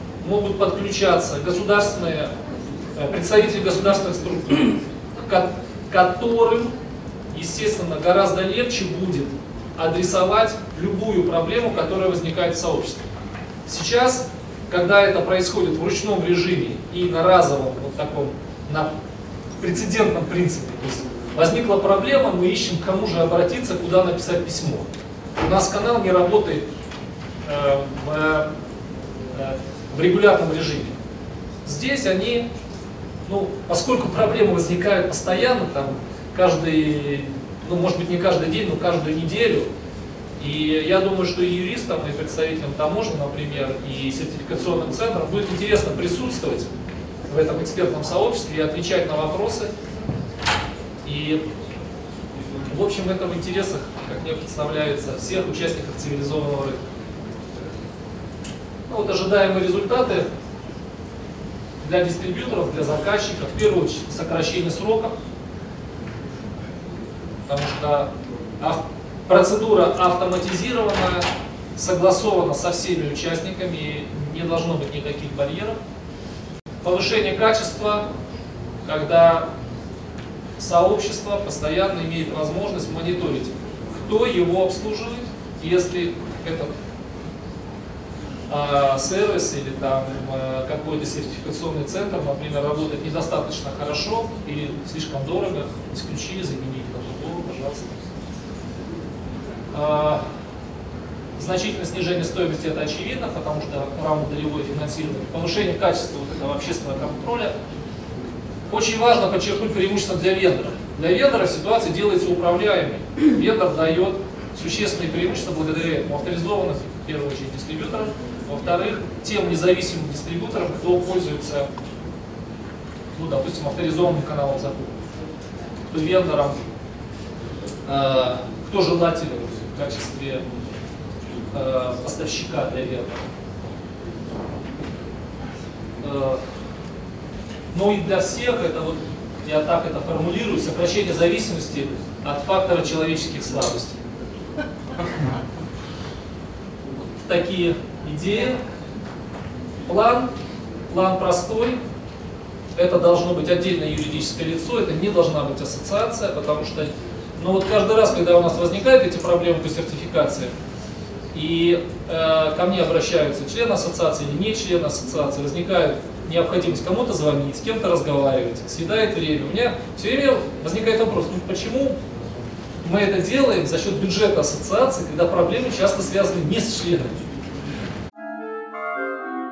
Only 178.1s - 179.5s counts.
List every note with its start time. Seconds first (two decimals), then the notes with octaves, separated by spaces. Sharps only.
178.15 A3 D4 D#4 E5 F5 G#5
178.40 A4
178.73 D#5 F5 C6 C#6 D#6 F6
178.95 C#4 G4 C5
179.19 C4 E4 F#4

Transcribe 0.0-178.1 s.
могут подключаться государственные, представители государственных структур, которым, естественно, гораздо легче будет адресовать любую проблему, которая возникает в сообществе. Сейчас, когда это происходит в ручном режиме и на разовом, вот таком, на прецедентном принципе, то есть возникла проблема, мы ищем, кому же обратиться, куда написать письмо. У нас канал не работает э, в, э, в регулярном режиме. Здесь они, ну, поскольку проблемы возникают постоянно, там, каждый, ну, может быть, не каждый день, но каждую неделю, и я думаю, что и юристам, и представителям таможни, например, и сертификационным центрам будет интересно присутствовать в этом экспертном сообществе и отвечать на вопросы. И, в общем, это в интересах, как мне представляется, всех участников цивилизованного рынка. Ну, вот ожидаемые результаты для дистрибьюторов, для заказчиков, в первую очередь сокращение сроков, потому что процедура автоматизированная, согласована со всеми участниками, не должно быть никаких барьеров. Повышение качества, когда сообщество постоянно имеет возможность мониторить, кто его обслуживает, если этот э, сервис или там э, какой-то сертификационный центр, например, работает недостаточно хорошо или слишком дорого, исключили, заменили на другого, пожалуйста. Э, значительное снижение стоимости это очевидно, потому что равнодолевое финансирование, повышение качества вот этого общественного контроля. Очень важно подчеркнуть преимущество для вендора. Для вендора ситуация делается управляемой. Вендор дает существенные преимущества благодаря этому авторизованных, в первую очередь, дистрибьюторов, во-вторых, тем независимым дистрибьюторам, кто пользуется, ну, допустим, авторизованным каналом закупок, кто вендором, э, кто желателен качестве э, поставщика для вендора. Э, но и для всех это вот, я так это формулирую, сокращение зависимости от фактора человеческих слабостей. Такие идеи. План, план простой. Это должно быть отдельное юридическое лицо, это не должна быть ассоциация, потому что ну вот каждый раз, когда у нас возникают эти проблемы по сертификации, и э, ко мне обращаются члены ассоциации или не члены ассоциации, возникает необходимость кому-то звонить, с кем-то разговаривать, съедает время. У меня все время возникает вопрос, ну почему мы это делаем за счет бюджета ассоциации, когда проблемы часто связаны не с членами.